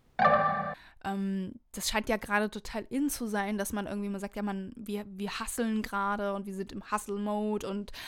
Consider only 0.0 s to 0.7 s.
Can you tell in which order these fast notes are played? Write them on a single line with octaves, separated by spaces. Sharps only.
F#5 G5 D5